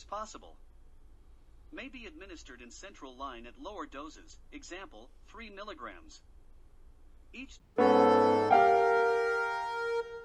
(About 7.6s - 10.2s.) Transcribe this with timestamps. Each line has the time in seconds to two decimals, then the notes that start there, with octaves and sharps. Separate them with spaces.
7.78 G#2 B3 C#4 A4
8.51 G4 A#4 F5 G5